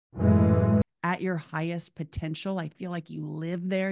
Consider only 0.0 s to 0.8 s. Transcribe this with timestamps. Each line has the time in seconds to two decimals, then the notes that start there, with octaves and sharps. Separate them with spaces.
0.18 F#2 A2 E3 G#3